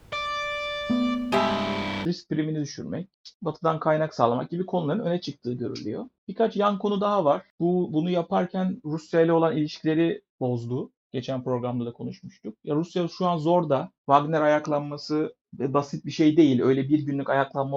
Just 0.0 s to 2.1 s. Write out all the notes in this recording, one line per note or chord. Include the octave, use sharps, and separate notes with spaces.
D5
A3 B3
G2 G#3 E4 G4 E5